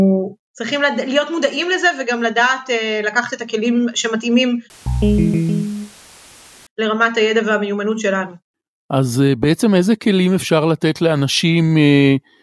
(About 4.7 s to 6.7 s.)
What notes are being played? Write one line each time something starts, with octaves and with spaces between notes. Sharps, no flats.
B1
G#3
E3
E3
G#3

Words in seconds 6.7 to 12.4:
לרמת הידע והמיומנות שלנו. אז אה, בעצם איזה כלים אפשר לתת לאנשים אה,